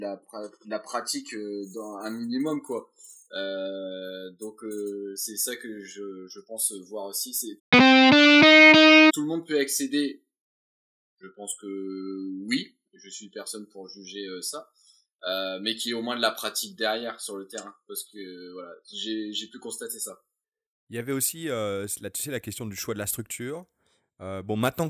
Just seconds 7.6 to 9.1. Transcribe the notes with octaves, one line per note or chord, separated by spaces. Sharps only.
B3
C4
D4
D#4
D#4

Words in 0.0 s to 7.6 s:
de la, la pratique euh, dans un minimum quoi. Euh, donc euh, c'est ça que je, je pense voir aussi. C'est